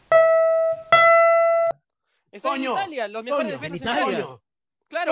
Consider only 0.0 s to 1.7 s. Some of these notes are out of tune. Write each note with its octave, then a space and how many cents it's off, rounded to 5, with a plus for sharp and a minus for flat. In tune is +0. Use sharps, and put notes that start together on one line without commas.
E5 -20
E5 +25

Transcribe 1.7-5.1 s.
están Coño, en Italia, los mejores Coño, defensas en Italia. Claro.